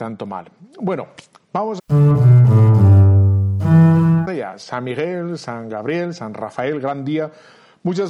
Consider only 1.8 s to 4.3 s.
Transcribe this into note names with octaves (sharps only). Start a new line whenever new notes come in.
D3
B2
A2
G2
E3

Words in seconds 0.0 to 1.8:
tanto mal. Bueno, vamos